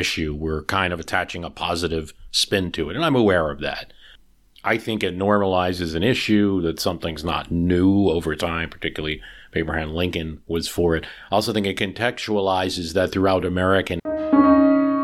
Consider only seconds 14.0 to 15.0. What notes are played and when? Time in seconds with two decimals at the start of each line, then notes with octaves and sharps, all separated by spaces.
14.05 D#4
14.33 C#4
14.44 D#4